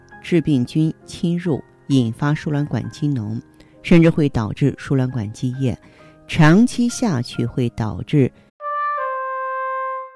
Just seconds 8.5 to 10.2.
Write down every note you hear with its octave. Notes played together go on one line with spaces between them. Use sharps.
D5
C5